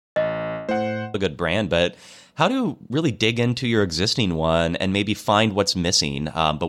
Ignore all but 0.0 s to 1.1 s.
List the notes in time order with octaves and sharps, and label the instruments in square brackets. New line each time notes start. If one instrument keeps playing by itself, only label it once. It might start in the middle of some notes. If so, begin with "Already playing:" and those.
[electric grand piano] A1 [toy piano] D#5
[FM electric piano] A2 [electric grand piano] C5 F#5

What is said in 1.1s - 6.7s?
a good brand, but how to really dig into your existing one and maybe find what's missing, um, but